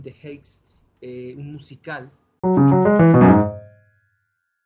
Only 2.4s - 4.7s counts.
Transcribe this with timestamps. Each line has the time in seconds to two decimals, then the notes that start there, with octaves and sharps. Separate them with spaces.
2.44 F#3
2.57 C#3
2.71 F#3
2.85 G#3
2.99 E3
3.14 B2
3.21 F#2
3.28 G#2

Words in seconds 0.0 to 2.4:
the Heights, eh, un musical,